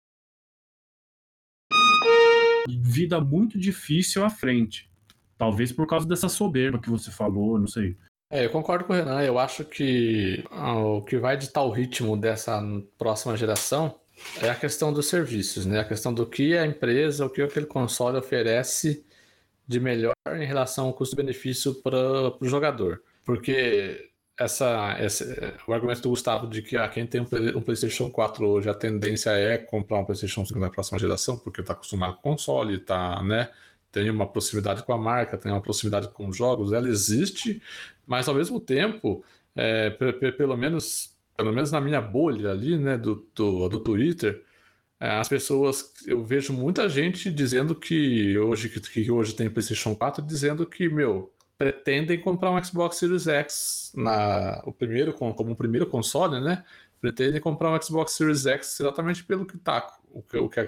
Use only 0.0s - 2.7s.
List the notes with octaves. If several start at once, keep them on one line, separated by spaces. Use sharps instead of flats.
D#6
A#4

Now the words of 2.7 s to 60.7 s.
vida muito difícil à frente. Talvez por causa dessa soberba que você falou, não sei. É, eu concordo com o Renan. Eu acho que ah, o que vai ditar o ritmo dessa próxima geração é a questão dos serviços, né? A questão do que a empresa, o que aquele console oferece de melhor em relação ao custo-benefício para o jogador. Porque essa, essa, o argumento do Gustavo de que ah, quem tem um, PlayStation 4 hoje, a tendência é comprar um PlayStation 5 na próxima geração, porque está acostumado com console, tá, né? tem uma proximidade com a marca, tem uma proximidade com os jogos, ela existe, mas ao mesmo tempo, é, pelo menos pelo menos na minha bolha ali, né, do, do, do Twitter, é, as pessoas, eu vejo muita gente dizendo que hoje que, que hoje tem PlayStation 4, dizendo que, meu, pretendem comprar um Xbox Series X na o primeiro como o primeiro console, né? Pretendem comprar um Xbox Series X exatamente pelo que tá o que, o que a